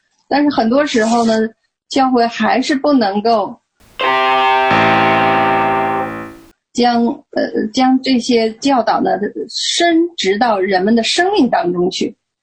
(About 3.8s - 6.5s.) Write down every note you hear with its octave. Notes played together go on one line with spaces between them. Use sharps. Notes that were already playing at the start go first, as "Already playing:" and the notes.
G4 C5
A1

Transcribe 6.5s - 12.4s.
将呃将这些教导呢深植到人们的生命当中去，